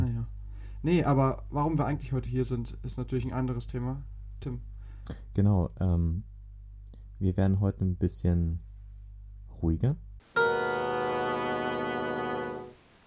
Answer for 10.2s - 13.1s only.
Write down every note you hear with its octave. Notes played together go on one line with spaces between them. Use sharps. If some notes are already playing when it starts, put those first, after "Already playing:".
D#2 G#2 B2 B3 A#4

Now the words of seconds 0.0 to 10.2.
Naja. Nee, aber warum wir eigentlich heute hier sind, ist natürlich ein anderes Thema. Tim. Genau. Ähm, wir werden heute ein bisschen ruhiger.